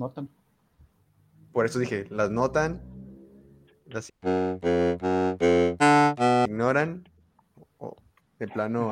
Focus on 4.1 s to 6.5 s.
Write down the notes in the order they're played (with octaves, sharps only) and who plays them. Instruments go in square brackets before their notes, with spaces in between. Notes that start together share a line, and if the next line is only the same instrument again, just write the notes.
[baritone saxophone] F#2
F2
F#2
F2
D3
B2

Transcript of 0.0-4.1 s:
notan. Por eso dije, las notan, las